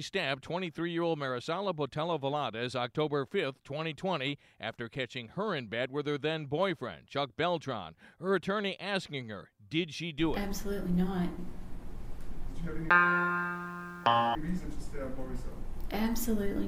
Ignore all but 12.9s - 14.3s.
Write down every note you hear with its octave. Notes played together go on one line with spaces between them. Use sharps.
F3
A#2